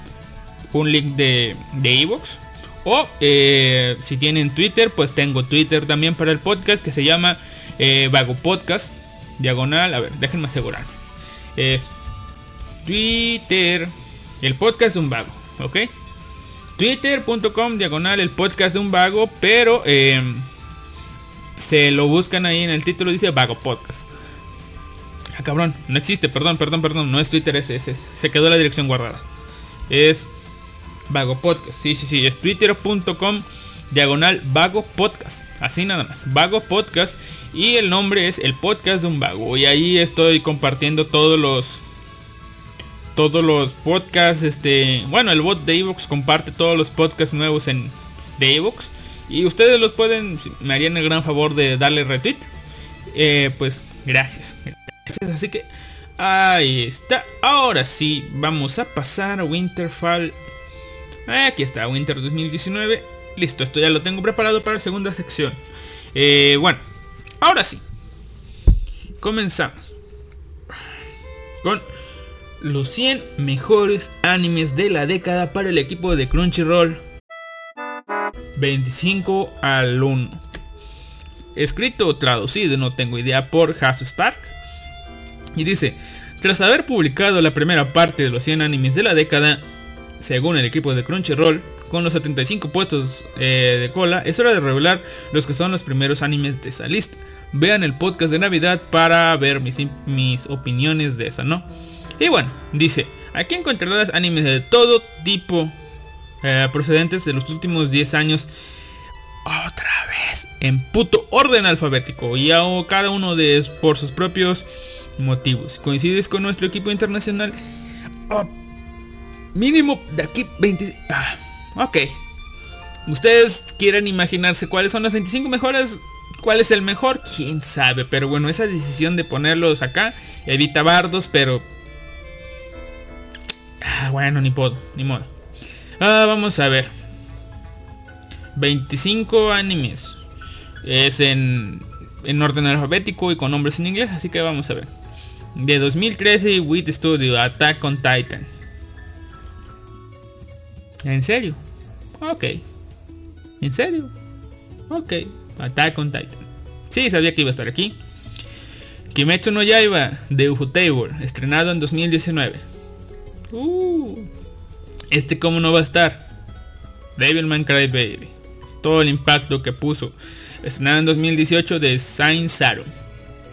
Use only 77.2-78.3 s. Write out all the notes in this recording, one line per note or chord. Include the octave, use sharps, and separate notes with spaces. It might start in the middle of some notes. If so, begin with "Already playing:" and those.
E5
B3 D4 A5
G#3 D4 E4 F#4 G#4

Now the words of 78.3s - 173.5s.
25 al 1. escrito o traducido, no tengo idea, por Hasu Stark. Y dice, tras haber publicado la primera parte de los 100 animes de la década, según el equipo de Crunchyroll, con los 75 puestos eh, de cola, es hora de revelar los que son los primeros animes de esa lista. Vean el podcast de Navidad para ver mis, mis opiniones de esa, ¿no? Y bueno, dice, aquí encontrarás animes de todo tipo eh, procedentes de los últimos 10 años. Otra vez, en puto orden alfabético. Y hago cada uno de por sus propios motivos. ¿Coincides con nuestro equipo internacional? Oh, mínimo de aquí 20... Ah, ok. Ustedes quieren imaginarse cuáles son las 25 mejores. ¿Cuál es el mejor? Quién sabe. Pero bueno, esa decisión de ponerlos acá evita bardos, pero... Ah, bueno, ni puedo, ni modo. Ah, vamos a ver. 25 animes. Es en, en orden alfabético y con nombres en inglés, así que vamos a ver. De 2013 Wit Studio, Attack on Titan. ¿En serio? Ok. ¿En serio? Ok. Attack on Titan. Sí, sabía que iba a estar aquí. Kimetsu no Yaiba de Ufotable, estrenado en 2019. Uh, este cómo no va a estar. Devilman Cry Baby. Todo el impacto que puso. Estrenado en 2018 de Saint Sarum.